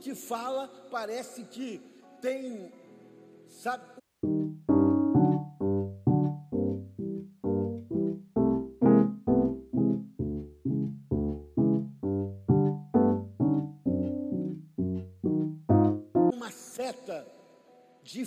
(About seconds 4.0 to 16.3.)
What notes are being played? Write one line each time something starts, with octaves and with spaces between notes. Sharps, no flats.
D#3 G3
G2 C#4 D#4
D3 F#3
G2
D3 F#3
G2 A#3 C4
E3 G3
G2 A#3
E3 G3
C2 A3
C3 E3 G#3 A#3
C2 A3 B3
C3 E3 G#3
D2
C#3 E3 G#3
D2
C#3 E3 G#3
G2
D3 G3
G2 A3 B3
D3 G3 C#4 D#4
F#2 C4 D4
D#3 F#3
F#2
D#3 F#3
G#2 D#4 F4
F3 D#4 F4